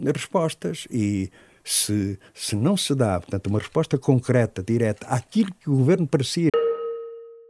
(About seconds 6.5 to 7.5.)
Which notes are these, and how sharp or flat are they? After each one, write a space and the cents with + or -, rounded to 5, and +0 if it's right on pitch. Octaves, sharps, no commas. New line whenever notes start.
A#4 -15